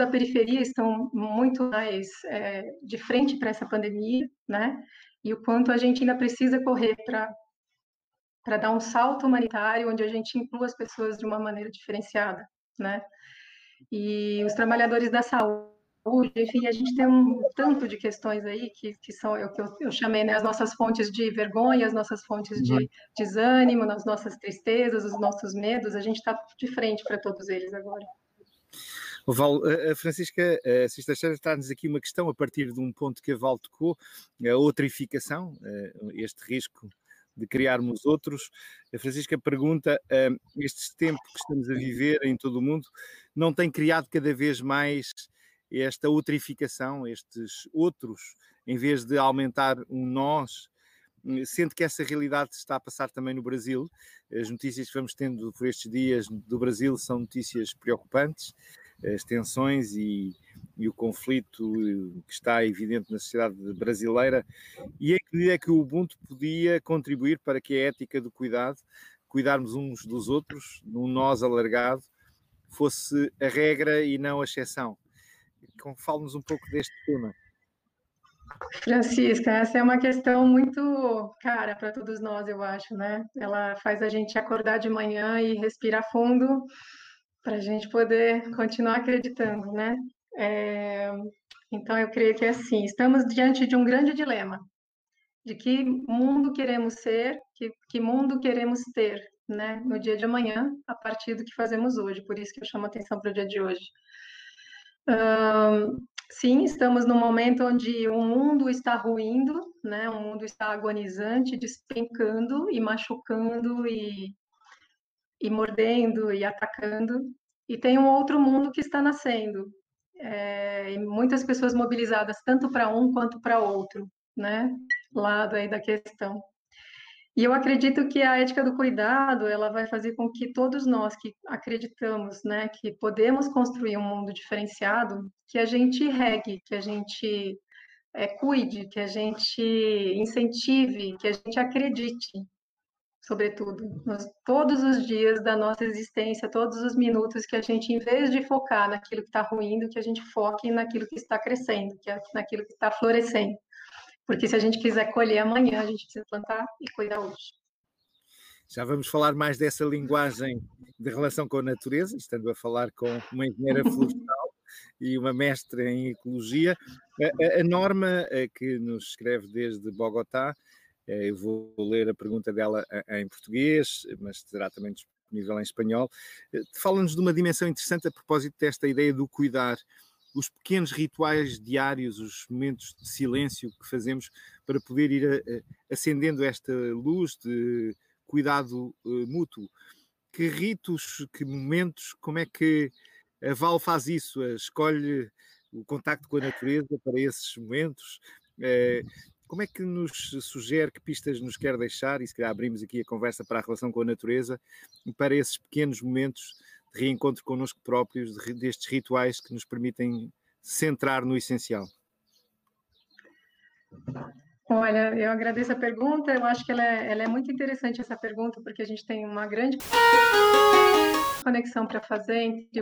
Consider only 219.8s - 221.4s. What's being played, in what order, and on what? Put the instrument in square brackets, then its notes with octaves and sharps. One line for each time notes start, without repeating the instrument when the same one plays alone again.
[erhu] A#4 [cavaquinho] B4
[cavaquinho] B4
[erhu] G#4 [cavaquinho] A#4
[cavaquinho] C#5
F#4
D#4
C#5